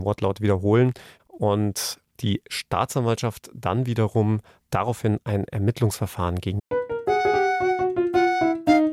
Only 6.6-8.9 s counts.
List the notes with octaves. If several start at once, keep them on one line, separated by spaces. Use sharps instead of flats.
B4
A#4
G#4 F#5
G#4
G4
F#4
F#4
F4
F4 F#5
E4
D#4 F5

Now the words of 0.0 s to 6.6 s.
Wortlaut wiederholen. Und die Staatsanwaltschaft dann wiederum daraufhin ein Ermittlungsverfahren gegen